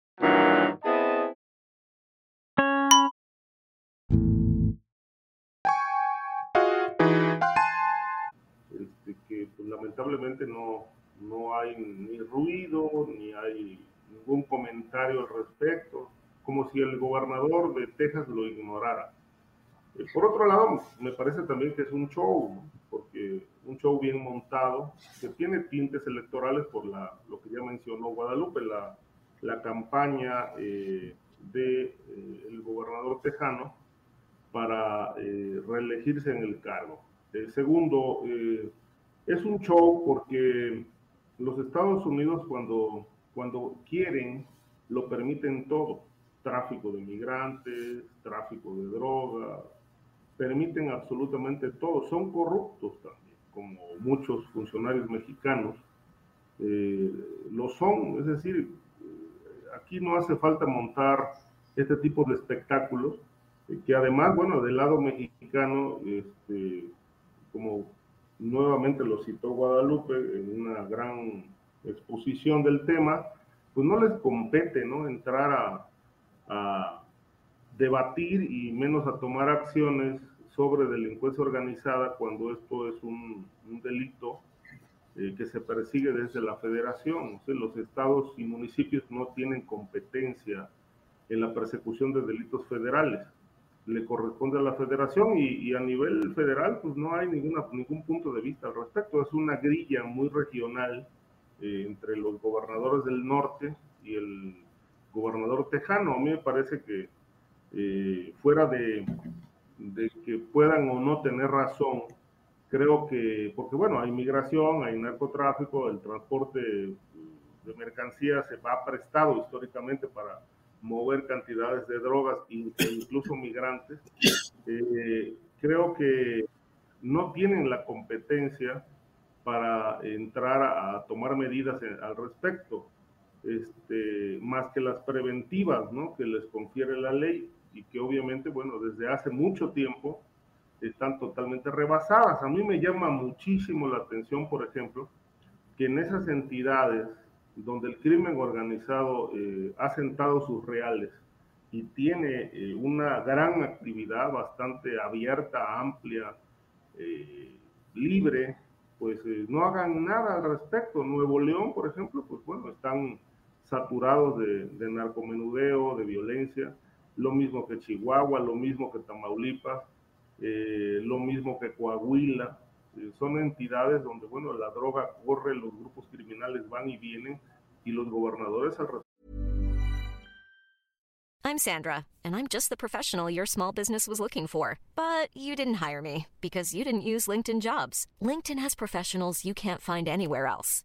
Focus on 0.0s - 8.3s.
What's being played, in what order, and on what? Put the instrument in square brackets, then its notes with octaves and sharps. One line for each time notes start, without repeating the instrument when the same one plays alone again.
[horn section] G2 A#2 D#3 E3 F#3
B3 C4 E4 G#4 D#5 A5
[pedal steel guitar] C#4 C#5
[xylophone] B5
[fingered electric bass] G#1 E2 A2
[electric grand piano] G5 G#5 C#6
F4 F#4 G#4 D#5 F5 F#5
E3 D#4 F#4 G#4 B4
F5 G5 C6 F#6
G#5 A5 C6 D#7